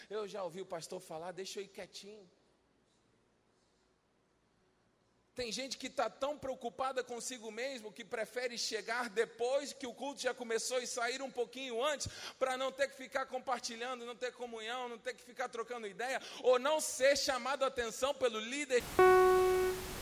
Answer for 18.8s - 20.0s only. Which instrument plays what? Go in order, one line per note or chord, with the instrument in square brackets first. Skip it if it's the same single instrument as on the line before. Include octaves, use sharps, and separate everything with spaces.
[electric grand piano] F#4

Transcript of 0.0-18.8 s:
Eu já ouvi o pastor falar, deixa eu ir quietinho. Tem gente que está tão preocupada consigo mesmo que prefere chegar depois que o culto já começou e sair um pouquinho antes, para não ter que ficar compartilhando, não ter comunhão, não ter que ficar trocando ideia, ou não ser chamado a atenção pelo líder